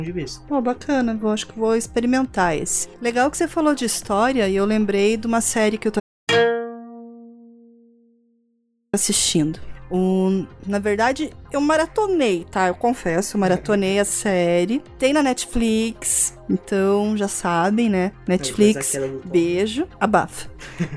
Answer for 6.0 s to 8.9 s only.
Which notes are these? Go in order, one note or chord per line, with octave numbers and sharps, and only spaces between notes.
A#3 A#4